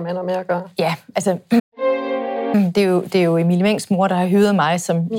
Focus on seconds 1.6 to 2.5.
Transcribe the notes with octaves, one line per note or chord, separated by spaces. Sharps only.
A#3 C#4 G4 C5